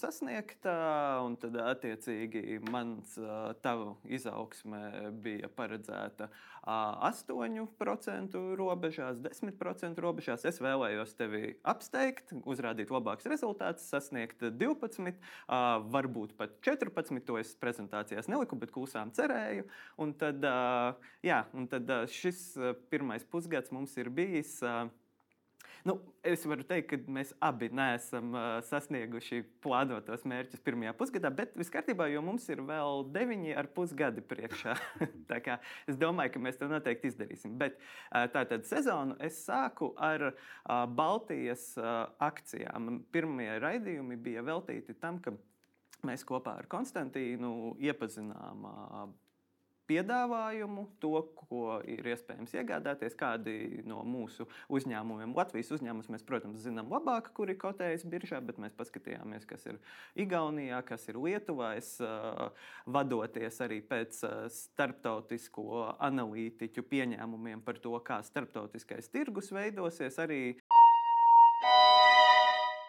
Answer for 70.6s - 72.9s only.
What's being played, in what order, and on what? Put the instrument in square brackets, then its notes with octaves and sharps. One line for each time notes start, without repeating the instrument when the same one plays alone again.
[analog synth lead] A#5
[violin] D#5 B5 [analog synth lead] F#5